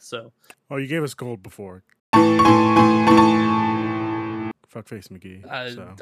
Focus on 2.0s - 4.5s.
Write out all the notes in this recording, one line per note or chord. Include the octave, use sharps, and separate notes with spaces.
A2 E3 A5 C#6
C#6
A2 E3 G#5 C6
A2 E3 G#5 C6
A2 E3 A5 C#6
A5 C#6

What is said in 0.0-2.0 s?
So Oh, you gave us gold before.